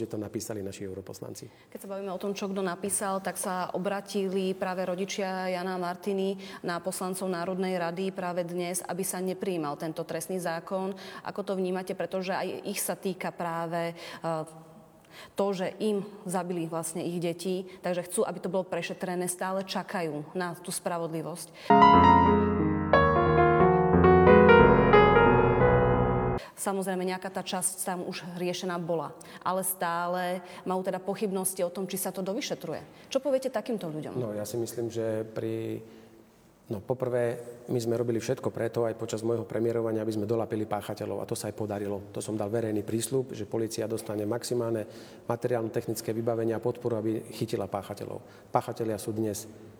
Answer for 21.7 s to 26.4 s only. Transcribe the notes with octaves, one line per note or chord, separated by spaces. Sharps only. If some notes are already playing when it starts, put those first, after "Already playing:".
Already playing: C#3 F3 G#3 F5 A#5
B5
F2
A#5
G#3
D#3
D#2 C#5
F4
D#2
F4
F3 F#4
F2
F#4
G#3 B4
A#4
F1
F#3 G#4
A#4
B2
A#4
B1 B4
B1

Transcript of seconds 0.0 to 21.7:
že to napísali naši europoslanci. Keď sa bavíme o tom, čo kto napísal, tak sa obratili práve rodičia Jana Martiny na poslancov Národnej rady práve dnes, aby sa nepríjmal tento trestný zákon. Ako to vnímate, pretože aj ich sa týka práve uh, to, že im zabili vlastne ich deti, takže chcú, aby to bolo prešetrené, stále čakajú na tú spravodlivosť.